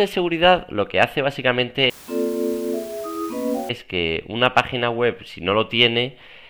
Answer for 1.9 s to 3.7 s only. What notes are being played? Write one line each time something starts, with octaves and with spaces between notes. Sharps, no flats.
A#3 C4 F4 A4 D5
G#4 E5
E4 G#4 D#6
A#3 B3 C#4 B4 D#5
F#4 C#5 F5 G5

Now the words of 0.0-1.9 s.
de seguridad lo que hace básicamente